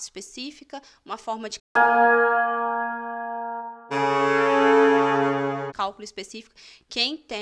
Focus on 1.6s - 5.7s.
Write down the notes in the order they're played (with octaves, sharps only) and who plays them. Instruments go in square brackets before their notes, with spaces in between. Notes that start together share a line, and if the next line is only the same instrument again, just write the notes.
[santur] A#3 G#5
[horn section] C#3 [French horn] A4